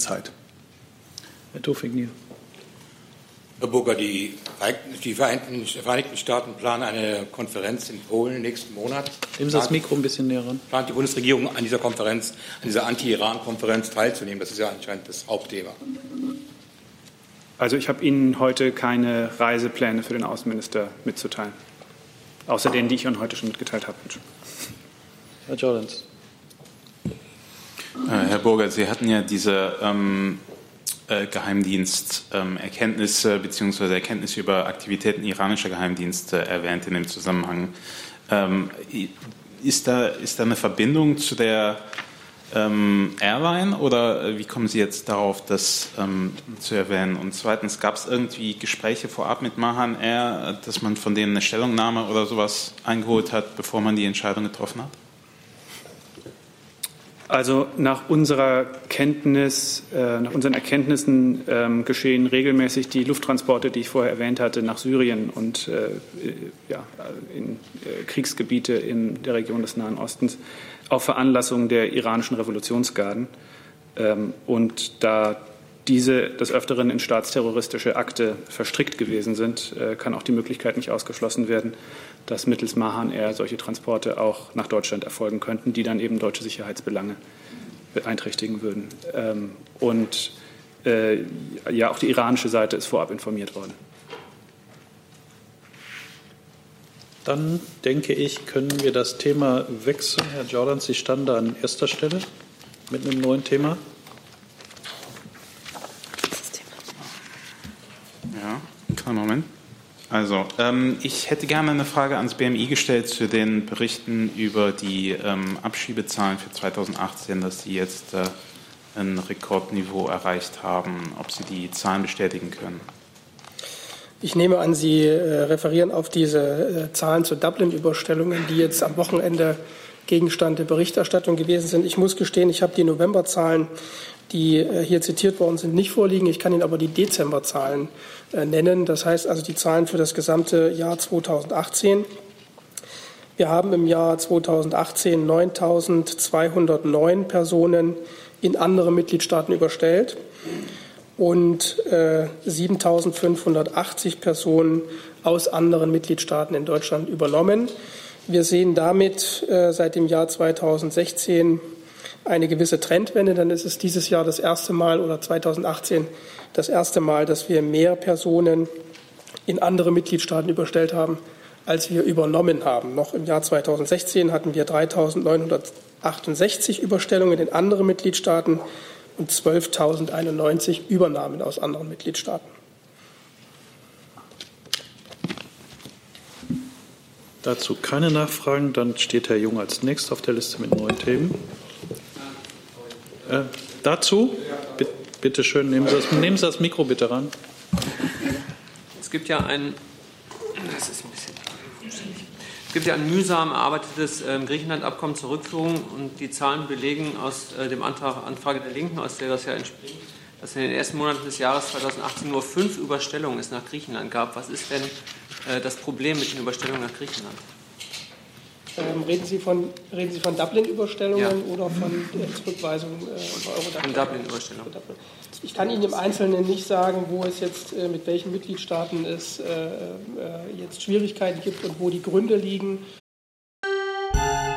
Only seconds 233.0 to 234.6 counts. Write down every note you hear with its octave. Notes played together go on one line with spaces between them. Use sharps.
G4
C#3 G#4 F5 A5 F#6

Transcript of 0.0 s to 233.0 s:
Zeit. Herr Tofing, Herr Burger, die, Vereinigten, Staaten planen eine Konferenz in Polen nächsten Monat. Nehmen Sie das Mikro ein bisschen näher ran. Plant die Bundesregierung an dieser Konferenz, an dieser Anti-Iran-Konferenz teilzunehmen? Das ist ja anscheinend das Hauptthema. Also ich habe Ihnen heute keine Reisepläne für den Außenminister mitzuteilen, außer denen, die ich Ihnen heute schon mitgeteilt habe. Herr Jordans. Äh, Herr Burger, Sie hatten ja diese ähm, äh, Geheimdiensterkenntnisse ähm, bzw. Erkenntnisse über Aktivitäten iranischer Geheimdienste erwähnt in dem Zusammenhang. Ähm, ist, da, ist da eine Verbindung zu der ähm, Airline oder äh, wie kommen Sie jetzt darauf, das ähm, zu erwähnen? Und zweitens, gab es irgendwie Gespräche vorab mit Mahan Air, dass man von denen eine Stellungnahme oder sowas eingeholt hat, bevor man die Entscheidung getroffen hat? Also nach unserer Kenntnis, äh, nach unseren Erkenntnissen ähm, geschehen regelmäßig die Lufttransporte, die ich vorher erwähnt hatte, nach Syrien und äh, ja, in äh, Kriegsgebiete in der Region des Nahen Ostens auf Veranlassung der iranischen Revolutionsgarden. Ähm, und da diese des Öfteren in staatsterroristische Akte verstrickt gewesen sind, äh, kann auch die Möglichkeit nicht ausgeschlossen werden, dass mittels Mahan Air solche Transporte auch nach Deutschland erfolgen könnten, die dann eben deutsche Sicherheitsbelange beeinträchtigen würden. Ähm, und äh, ja, auch die iranische Seite ist vorab informiert worden. Dann denke ich, können wir das Thema wechseln. Herr Jordan, Sie standen da an erster Stelle mit einem neuen Thema. Ja, kleinen Moment. Also, ähm, ich hätte gerne eine Frage ans BMI gestellt zu den Berichten über die ähm, Abschiebezahlen für 2018, dass Sie jetzt äh, ein Rekordniveau erreicht haben. Ob Sie die Zahlen bestätigen können? Ich nehme an, Sie äh, referieren auf diese äh, Zahlen zu Dublin-Überstellungen, die jetzt am Wochenende Gegenstand der Berichterstattung gewesen sind. Ich muss gestehen, ich habe die Novemberzahlen die äh, hier zitiert worden sind, nicht vorliegen. Ich kann Ihnen aber die Dezemberzahlen nennen. Das heißt also die Zahlen für das gesamte Jahr 2018. Wir haben im Jahr 2018 9.209 Personen in andere Mitgliedstaaten überstellt und äh, 7.580 Personen aus anderen Mitgliedstaaten in Deutschland übernommen. Wir sehen damit äh, seit dem Jahr 2016 eine gewisse Trendwende, dann ist es dieses Jahr das erste Mal oder 2018 das erste Mal, dass wir mehr Personen in andere Mitgliedstaaten überstellt haben, als wir übernommen haben. Noch im Jahr 2016 hatten wir 3.968 Überstellungen in andere Mitgliedstaaten und 12.091 Übernahmen aus anderen Mitgliedstaaten. Dazu keine Nachfragen. Dann steht Herr Jung als nächster auf der Liste mit neuen Themen. Äh, dazu? Bitte, schön, nehmen Sie, das, nehmen Sie das Mikro bitte ran. Es gibt ja ein, das ist ein bisschen, gibt ja ein mühsam erarbeitetes äh, Griechenland-Abkommen zur Rückführung und die Zahlen belegen aus äh, dem Antrag, Anfrage der Linken, aus der das ja entspringt, dass in den ersten Monaten des Jahres 2018 nur fünf Überstellungen es nach Griechenland gab. Was ist denn äh, das Problem mit den Überstellungen nach Griechenland? Ähm, reden, Sie von, reden Sie von Dublin-Überstellungen ja. oder von der Zurückweisung äh, Eurodac? Von Dublin-Überstellungen. Ich kann Ihnen im Einzelnen nicht sagen, wo es jetzt äh, mit welchen Mitgliedstaaten es äh, äh, jetzt Schwierigkeiten gibt und wo die Gründe liegen.